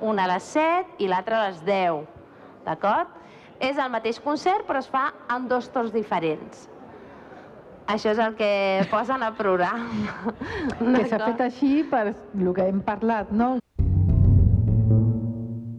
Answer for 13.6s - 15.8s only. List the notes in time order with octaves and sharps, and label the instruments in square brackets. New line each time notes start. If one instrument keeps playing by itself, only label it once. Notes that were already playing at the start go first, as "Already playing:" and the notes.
[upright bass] F#2 [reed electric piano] C#3
[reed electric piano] D#3
[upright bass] F#2 [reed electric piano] C3
[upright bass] F#2 [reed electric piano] A#2
[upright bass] F2 [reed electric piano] A2
[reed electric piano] A#2
[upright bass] F2 [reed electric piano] A2
[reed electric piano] A2
A#2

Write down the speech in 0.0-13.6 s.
un a les 7 i l'altre a les 10, d'acord? És el mateix concert, però es fa en dos torns diferents. Això és el que posen al programa. Que s'ha fet així per el que hem parlat, no?